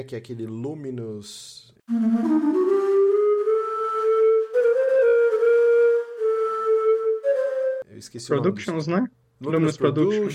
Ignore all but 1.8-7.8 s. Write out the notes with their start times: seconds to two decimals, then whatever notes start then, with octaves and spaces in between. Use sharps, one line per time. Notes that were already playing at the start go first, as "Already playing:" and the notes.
1.89 A#3
2.00 A3
2.11 A#3
2.24 E4
2.28 D#4
2.42 D4
2.54 F#4
2.67 G4
3.07 G#4
3.37 G#4
3.45 A4
4.54 B4
4.63 A#4
4.75 C5
4.88 C5
5.01 A#4
5.31 A4
5.40 A#4
6.18 A4
7.24 C#5
7.35 C5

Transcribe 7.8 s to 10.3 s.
Eu esqueci Productions, o nome. né? Luminous, Luminous Productions.